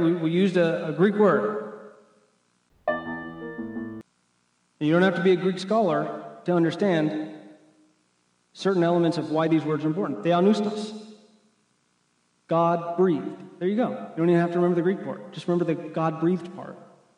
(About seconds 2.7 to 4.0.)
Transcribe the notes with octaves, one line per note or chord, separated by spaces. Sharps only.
E2 D5
E2
E3
A#3
A2
A2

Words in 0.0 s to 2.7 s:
We, we used a, a Greek word.